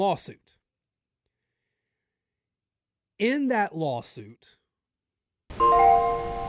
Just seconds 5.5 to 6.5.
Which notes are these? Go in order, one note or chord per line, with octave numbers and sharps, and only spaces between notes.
F4 A#4 D5 C6
F5
G5